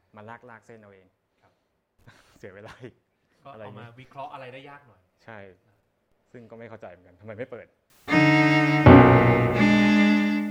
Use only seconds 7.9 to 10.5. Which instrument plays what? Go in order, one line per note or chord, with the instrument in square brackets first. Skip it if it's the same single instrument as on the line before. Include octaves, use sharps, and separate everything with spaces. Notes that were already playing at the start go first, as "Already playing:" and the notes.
[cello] D3 D#4
[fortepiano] B1 F#2 [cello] A#2
[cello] G#3 D4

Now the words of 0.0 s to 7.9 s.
มาลากลากเส้นเอาเองครับเสียเวลาอีกก็อะไรเอามาวิเคราะห์อะไรได้ยากหน่อย ใช่ซึ่งก็ไม่เข้าใจเหมือนกันทำไมไม่เปิด